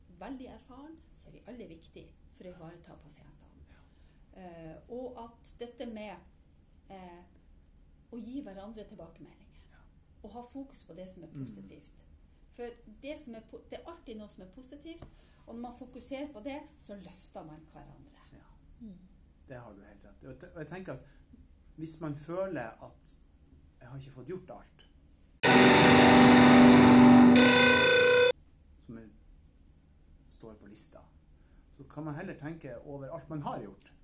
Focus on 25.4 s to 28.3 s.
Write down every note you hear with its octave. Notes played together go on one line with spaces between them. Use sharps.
B3 D4 F#4 G4 A#4 B4
B4 C5